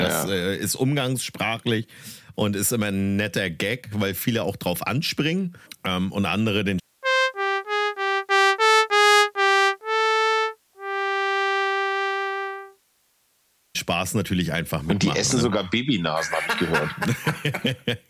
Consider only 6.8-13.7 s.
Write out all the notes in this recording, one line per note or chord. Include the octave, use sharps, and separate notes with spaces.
C5
G4
G#4
G4
G4
A4
G#4
G4
A4
G4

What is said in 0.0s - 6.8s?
Das Ja. äh, ist umgangssprachlich und ist immer ein netter Gag, weil viele auch drauf anspringen ähm, und andere den